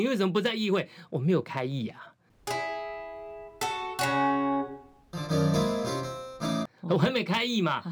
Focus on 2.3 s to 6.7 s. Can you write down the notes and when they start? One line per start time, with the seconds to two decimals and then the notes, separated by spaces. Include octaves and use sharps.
2.47 E4 G#4
3.61 F#4 A4
3.99 C#3 C#4 F#4
5.13 D3 F3
5.29 F#2 D#3 F3 C#4 D4
5.54 G#3 A#3 C4 E4 F4
5.84 C3 C#4 F4 G4
6.03 C4
6.40 A2 C#3 E3 D#4 D6